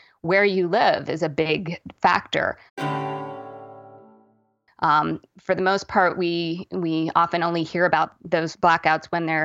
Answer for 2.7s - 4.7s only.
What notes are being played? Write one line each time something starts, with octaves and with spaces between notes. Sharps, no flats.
A2 D3 G#3 C#4 G4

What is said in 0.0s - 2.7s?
where you live is a big factor.